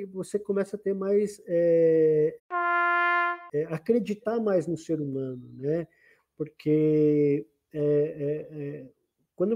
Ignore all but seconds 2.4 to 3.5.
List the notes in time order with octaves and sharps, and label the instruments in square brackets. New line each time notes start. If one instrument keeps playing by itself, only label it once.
[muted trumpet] F4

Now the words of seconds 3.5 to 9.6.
é, acreditar mais no ser humano, né? Porque quando